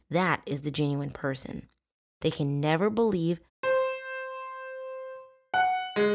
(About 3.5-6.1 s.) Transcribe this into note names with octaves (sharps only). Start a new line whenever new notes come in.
C5
F#5
G#3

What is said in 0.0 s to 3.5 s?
that is the genuine person. They can never believe